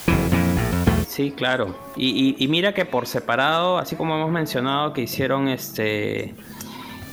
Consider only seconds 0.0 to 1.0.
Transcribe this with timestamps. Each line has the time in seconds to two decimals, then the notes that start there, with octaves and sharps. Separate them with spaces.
0.08 F#1 F2 E3
0.32 F2 A#2 E3
0.56 A#1 A2
0.72 F2
0.86 B1 E2 A3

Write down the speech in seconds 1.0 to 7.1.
Sí, claro. Y, mira que por separado, así como hemos mencionado que hicieron este